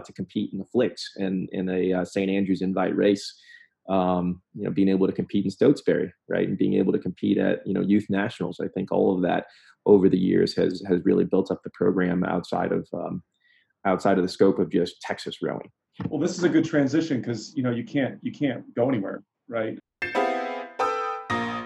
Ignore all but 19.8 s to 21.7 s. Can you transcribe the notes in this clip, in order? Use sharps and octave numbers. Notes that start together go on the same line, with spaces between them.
G6 A6 C7 C#7 E7
B3 C4 E4 G4 G#4 F5
A4 B4 G5 B5 D#6 E6
A#1 A#3 D#6 A#6